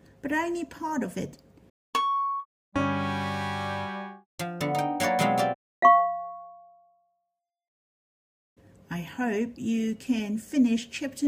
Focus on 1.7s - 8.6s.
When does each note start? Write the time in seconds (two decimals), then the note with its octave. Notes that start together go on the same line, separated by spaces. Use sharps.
1.95 C#6
2.76 G2 D3 G3 C#4 F#4 G4 G#5
4.39 F3
4.61 D3 B3
4.75 D#4 G5
5.00 F#3 A#3 B4 C#5 D5
5.19 B2 F#3 G#3 B3 C4 F4
5.38 F4 G4 D5 E5
5.82 F5 C#6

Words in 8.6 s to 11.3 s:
I hope you can finish chapter